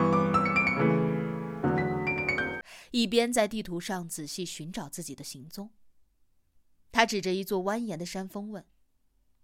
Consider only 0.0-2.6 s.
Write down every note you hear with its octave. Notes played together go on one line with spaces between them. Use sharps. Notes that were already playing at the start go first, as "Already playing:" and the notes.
Already playing: G2 E3 B3 C#6
D6
E6
C#7
D7
C#7
C#3 E3 A3
E2 D3 F#3 A3
B6
D7
D7
C#7
G6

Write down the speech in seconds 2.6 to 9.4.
一边在地图上仔细寻找自己的行踪。他指着一座蜿蜒的山峰问